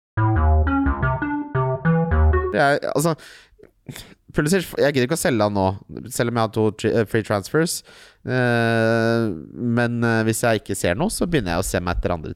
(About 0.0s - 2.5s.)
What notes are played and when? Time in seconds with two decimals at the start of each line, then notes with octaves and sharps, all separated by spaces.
0.17 A2
0.36 D#2
0.67 C#4
0.86 C#2
1.02 C3
1.22 D4
1.55 C3
1.85 E3
2.11 D#2
2.33 F#4